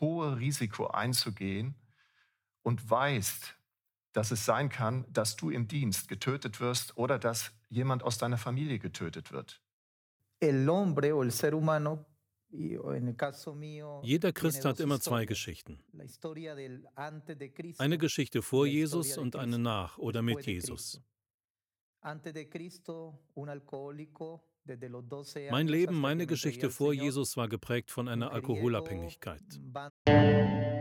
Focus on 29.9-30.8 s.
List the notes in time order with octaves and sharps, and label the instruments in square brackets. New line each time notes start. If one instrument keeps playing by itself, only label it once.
[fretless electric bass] A2 G3 C4 [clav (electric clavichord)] D3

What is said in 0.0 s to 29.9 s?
hohe Risiko einzugehen und weißt, dass es sein kann, dass du im Dienst getötet wirst oder dass jemand aus deiner Familie getötet wird? El hombre o el ser humano jeder Christ hat immer zwei Geschichten. Eine Geschichte vor Jesus und eine nach oder mit Jesus. Mein Leben, meine Geschichte vor Jesus war geprägt von einer Alkoholabhängigkeit.